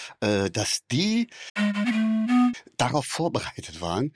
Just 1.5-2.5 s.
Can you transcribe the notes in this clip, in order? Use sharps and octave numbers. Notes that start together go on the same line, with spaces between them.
G#3
G#3
B3
A3
B3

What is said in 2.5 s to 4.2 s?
darauf vorbereitet waren,